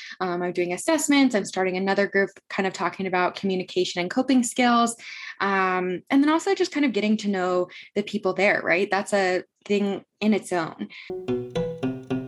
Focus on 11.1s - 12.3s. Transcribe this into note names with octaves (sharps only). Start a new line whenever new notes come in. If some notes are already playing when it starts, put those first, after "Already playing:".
Already playing: F#3
B2
E3 B4
C3
C3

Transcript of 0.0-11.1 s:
Um, I'm doing assessments. I'm starting another group kind of talking about communication and coping skills. Um, and then also just kind of getting to know the people there, right? That's a thing in its own.